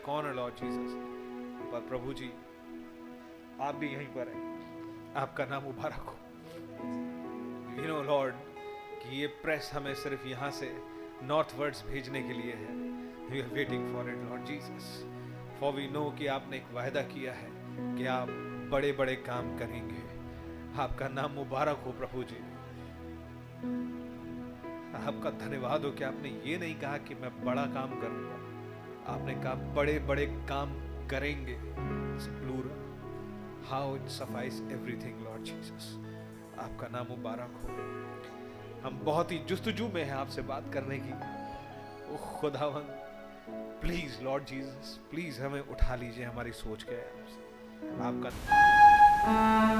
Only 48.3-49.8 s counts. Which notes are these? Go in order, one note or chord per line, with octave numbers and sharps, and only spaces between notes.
G#5
A3